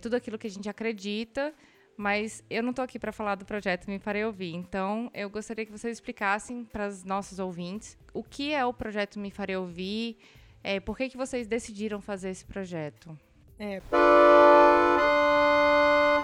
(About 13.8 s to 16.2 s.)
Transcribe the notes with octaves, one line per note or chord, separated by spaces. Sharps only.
D4 F4 A4 B4 D5
D4 C6 D#6 F#6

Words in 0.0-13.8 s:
tudo aquilo que a gente acredita. Mas eu não estou aqui para falar do projeto Me Farei Ouvir. Então, eu gostaria que vocês explicassem para os nossos ouvintes o que é o projeto Me Farei Ouvir, é, por que, que vocês decidiram fazer esse projeto. É,